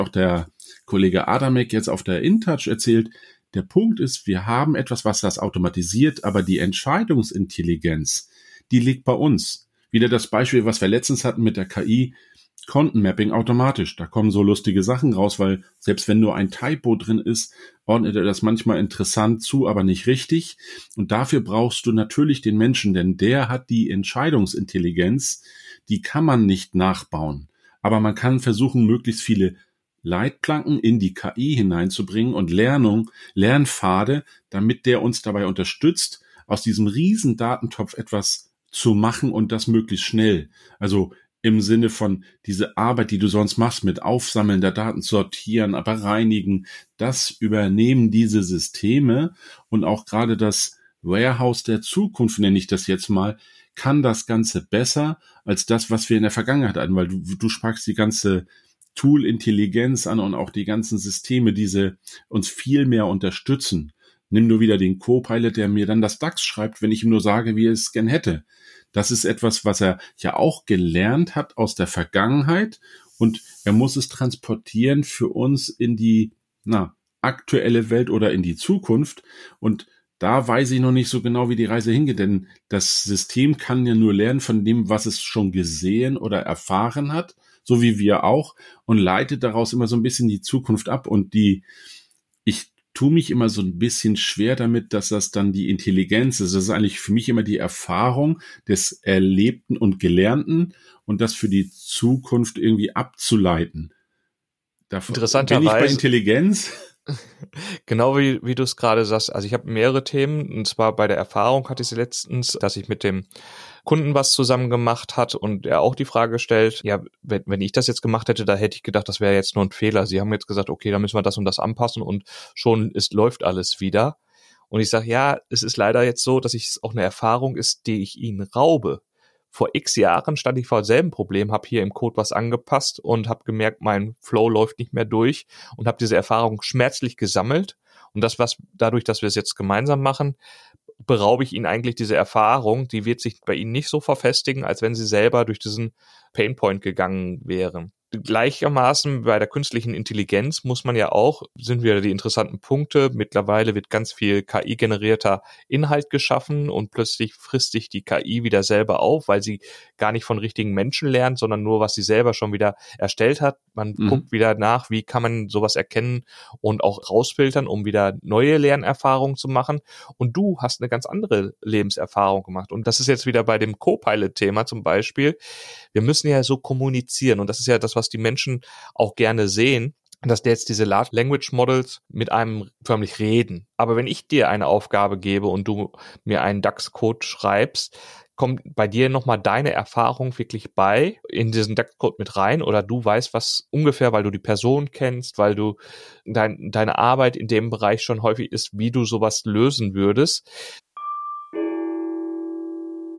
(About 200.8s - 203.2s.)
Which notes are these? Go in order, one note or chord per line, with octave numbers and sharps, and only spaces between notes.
D6
E4 F#4 G#4 D5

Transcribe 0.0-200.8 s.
auch der Kollege Adamek jetzt auf der InTouch erzählt, der Punkt ist, wir haben etwas, was das automatisiert, aber die Entscheidungsintelligenz, die liegt bei uns. Wieder das Beispiel, was wir letztens hatten mit der KI, Kontenmapping automatisch. Da kommen so lustige Sachen raus, weil selbst wenn nur ein Typo drin ist, ordnet er das manchmal interessant zu, aber nicht richtig. Und dafür brauchst du natürlich den Menschen, denn der hat die Entscheidungsintelligenz, die kann man nicht nachbauen. Aber man kann versuchen, möglichst viele Leitplanken in die KI hineinzubringen und Lernung, Lernpfade, damit der uns dabei unterstützt, aus diesem riesen Datentopf etwas zu machen und das möglichst schnell. Also im Sinne von diese Arbeit, die du sonst machst mit Aufsammeln der Daten, sortieren, aber reinigen, das übernehmen diese Systeme und auch gerade das Warehouse der Zukunft, nenne ich das jetzt mal, kann das Ganze besser als das, was wir in der Vergangenheit hatten, weil du, du sprachst die ganze Tool-Intelligenz an und auch die ganzen Systeme, diese uns viel mehr unterstützen. Nimm nur wieder den Co-Pilot, der mir dann das DAX schreibt, wenn ich ihm nur sage, wie er es gern hätte. Das ist etwas, was er ja auch gelernt hat aus der Vergangenheit und er muss es transportieren für uns in die na, aktuelle Welt oder in die Zukunft und da weiß ich noch nicht so genau, wie die Reise hingeht, denn das System kann ja nur lernen von dem, was es schon gesehen oder erfahren hat so wie wir auch, und leitet daraus immer so ein bisschen die Zukunft ab. Und die, ich tue mich immer so ein bisschen schwer damit, dass das dann die Intelligenz ist. Das ist eigentlich für mich immer die Erfahrung des Erlebten und Gelernten und das für die Zukunft irgendwie abzuleiten. Davon Interessanterweise. Bin ich bei Intelligenz? Genau wie, wie du es gerade sagst. Also ich habe mehrere Themen. Und zwar bei der Erfahrung hatte ich sie letztens, dass ich mit dem Kunden was zusammen gemacht hat und er auch die Frage stellt, ja, wenn, wenn ich das jetzt gemacht hätte, da hätte ich gedacht, das wäre jetzt nur ein Fehler. Sie haben jetzt gesagt, okay, da müssen wir das und das anpassen und schon ist, läuft alles wieder. Und ich sage, ja, es ist leider jetzt so, dass es auch eine Erfahrung ist, die ich ihnen raube. Vor x Jahren stand ich vor demselben Problem, habe hier im Code was angepasst und habe gemerkt, mein Flow läuft nicht mehr durch und habe diese Erfahrung schmerzlich gesammelt. Und das, was dadurch, dass wir es jetzt gemeinsam machen, beraube ich ihnen eigentlich diese Erfahrung, die wird sich bei ihnen nicht so verfestigen, als wenn sie selber durch diesen Painpoint gegangen wären gleichermaßen bei der künstlichen Intelligenz muss man ja auch, sind wieder die interessanten Punkte. Mittlerweile wird ganz viel KI-generierter Inhalt geschaffen und plötzlich frisst sich die KI wieder selber auf, weil sie gar nicht von richtigen Menschen lernt, sondern nur, was sie selber schon wieder erstellt hat. Man mhm. guckt wieder nach, wie kann man sowas erkennen und auch rausfiltern, um wieder neue Lernerfahrungen zu machen. Und du hast eine ganz andere Lebenserfahrung gemacht. Und das ist jetzt wieder bei dem Co-Pilot-Thema zum Beispiel. Wir müssen ja so kommunizieren und das ist ja das, was was die Menschen auch gerne sehen, dass jetzt diese Large Language Models mit einem förmlich reden. Aber wenn ich dir eine Aufgabe gebe und du mir einen DAX-Code schreibst, kommt bei dir nochmal deine Erfahrung wirklich bei in diesen DAX-Code mit rein oder du weißt was ungefähr, weil du die Person kennst, weil du dein, deine Arbeit in dem Bereich schon häufig ist, wie du sowas lösen würdest.